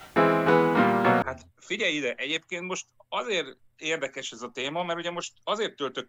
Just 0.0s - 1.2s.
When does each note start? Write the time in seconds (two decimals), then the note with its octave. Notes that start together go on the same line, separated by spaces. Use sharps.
0.16 E3 G#3 C4 E4
0.46 E3 G#3 B3
0.75 A#2 G3 A#3
1.05 B2 F#3 A#3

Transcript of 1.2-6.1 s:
Hát figyelj ide, egyébként most azért érdekes ez a téma, mert ugye most azért töltök